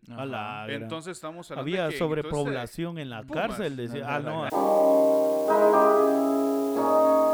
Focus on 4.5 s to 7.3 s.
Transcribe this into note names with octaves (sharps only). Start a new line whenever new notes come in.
D#3 F3 G3 C#4
G#3 D#4 E4
C#3 G4 E5
G#4
A#2 C#4 D#4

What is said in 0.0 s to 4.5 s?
Ajá. A la gran- Entonces estamos hablando Había de que sobrepoblación en la Pumas. cárcel. Decía, No, ah, no, no, no.